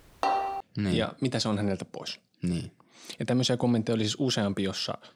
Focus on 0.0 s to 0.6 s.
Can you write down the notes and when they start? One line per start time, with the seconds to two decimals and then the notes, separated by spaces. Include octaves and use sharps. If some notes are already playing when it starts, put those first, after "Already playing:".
0.23 G4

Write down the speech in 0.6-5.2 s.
Niin. ja mitä se on häneltä pois. Niin. Ja tämmöisiä kommentteja oli siis useampi, jossa